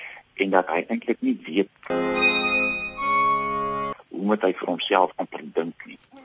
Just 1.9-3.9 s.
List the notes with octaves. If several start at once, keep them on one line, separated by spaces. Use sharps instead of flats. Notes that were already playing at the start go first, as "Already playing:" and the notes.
Already playing: G#2 F3 G#3 C4
D#6
C#3 G#3 C#4 C#6